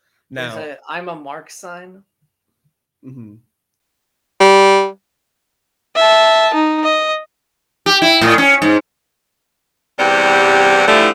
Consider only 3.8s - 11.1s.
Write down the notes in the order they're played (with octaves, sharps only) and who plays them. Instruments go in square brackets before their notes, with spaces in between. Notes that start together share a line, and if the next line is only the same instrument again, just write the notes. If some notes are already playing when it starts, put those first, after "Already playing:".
[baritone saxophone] G3
[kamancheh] E5 A5
D#4
D#5
[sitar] G4
E4
A2
C#4
G#2
[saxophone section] E2 C3 E3 G3 G4 F#5
D3 E3 F3 G3 A3 E4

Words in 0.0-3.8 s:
Now, I'm a Mark sign. mhm.